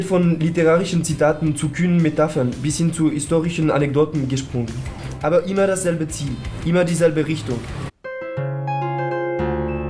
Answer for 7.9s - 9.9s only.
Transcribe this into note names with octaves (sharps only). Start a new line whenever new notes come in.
C5
E4
C#3
G#5
F4
C5
C5
D2
E7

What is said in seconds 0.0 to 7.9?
von literarischen Zitaten zu kühnen Metaphern bis hin zu historischen Anekdoten gesprungen. Aber immer dasselbe Ziel, immer dieselbe Richtung.